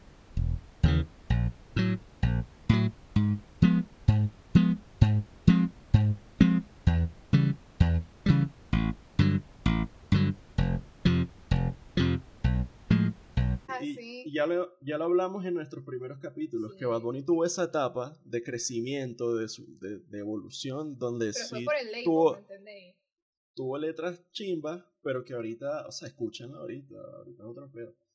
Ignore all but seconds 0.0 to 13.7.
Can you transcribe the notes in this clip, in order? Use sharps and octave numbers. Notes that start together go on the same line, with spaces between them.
E1
D#2 C#3 E3
A#1
A2 F#3
A#1
A2 F#3
G#2
F3 G#3 B3
G#2
F3 G#3 B3
G#2
F3 G#3 C4
G#2
F3 G#3 C4
E2
C#3 E3 G3
E2
C#3 E3 G3
A1
G2 D3 F#3
A1
G2 D3 F#3
F1
F2 C3 F3
F1
F2 C3 F3
B1
A2 F3 G#3
B1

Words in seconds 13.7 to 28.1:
Y, ya, lo, ya lo hablamos en nuestros primeros capítulos, Sí. que Bad Bunny tuvo esa etapa de crecimiento, de, su, de, de evolución, donde Pero sí fue por el label, tuvo, tuvo letras chimbas, pero que ahorita, o sea, escuchan ahorita, ahorita otro pedo.